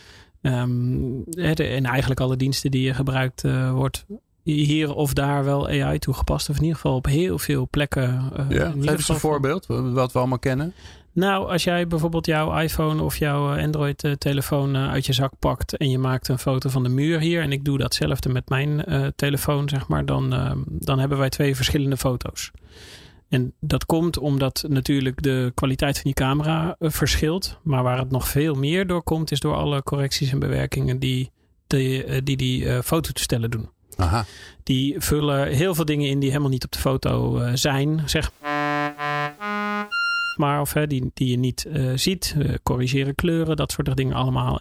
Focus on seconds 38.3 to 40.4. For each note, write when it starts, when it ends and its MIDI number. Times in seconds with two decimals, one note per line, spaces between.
38.43 38.86 50
38.97 39.25 50
39.40 39.81 56
39.91 40.32 89